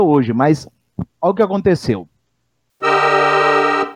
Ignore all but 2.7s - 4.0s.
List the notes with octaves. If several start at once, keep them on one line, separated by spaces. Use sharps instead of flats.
D3 G4 A#4 D#5 E6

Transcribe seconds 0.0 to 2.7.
hoje, mas olha o que aconteceu.